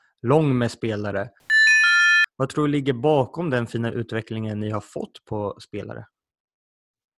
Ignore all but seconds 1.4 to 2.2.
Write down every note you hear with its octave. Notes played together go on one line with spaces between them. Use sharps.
A6
D#7
F6
F6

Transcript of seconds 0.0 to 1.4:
lång med spelare.